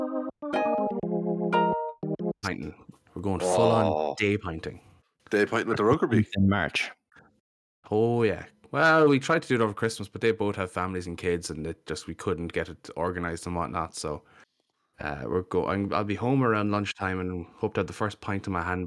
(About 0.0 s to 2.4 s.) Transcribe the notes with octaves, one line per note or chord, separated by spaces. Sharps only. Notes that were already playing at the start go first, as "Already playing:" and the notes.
Already playing: C4 D#4
D4
C4 D#4 A#4 D#5 G#5
A#3 D4
G#3 C4
G3 A#3
F3 G#3
A#4 D#5 A#5
D#3 G3
F3 G#3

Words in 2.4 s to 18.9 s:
pinting. We're going full on Oh. day pinting. Day pinting with the Rugby. in March. Oh yeah. Well, we tried to do it over Christmas, but they both have families and kids, and it just we couldn't get it organized and whatnot. So uh, we're going. I'll be home around lunchtime and hope to have the first pint in my hand